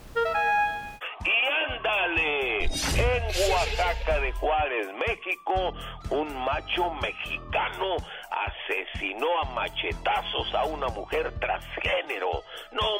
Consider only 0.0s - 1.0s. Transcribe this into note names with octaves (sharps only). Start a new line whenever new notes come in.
A#4
E5
G#5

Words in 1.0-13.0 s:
Y ándale, en Oaxaca de Juárez, México, un macho mexicano asesinó a machetazos a una mujer transgénero, no